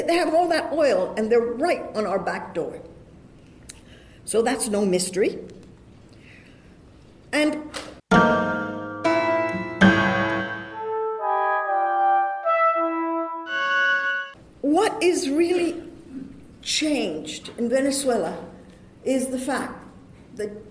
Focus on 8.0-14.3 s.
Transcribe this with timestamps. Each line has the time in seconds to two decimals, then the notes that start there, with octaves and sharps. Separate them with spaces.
8.12 G#2 E3 A3 A#3 F6 G6
9.04 A#2 E4
9.81 C#2 A2 G3 G6
10.73 A4
11.20 G4 D#5 G5 G#5 B5
11.66 F4 D5 G5
12.45 E5
12.78 E4
13.48 C#5 F#6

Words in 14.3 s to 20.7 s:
what is really changed in Venezuela is the fact that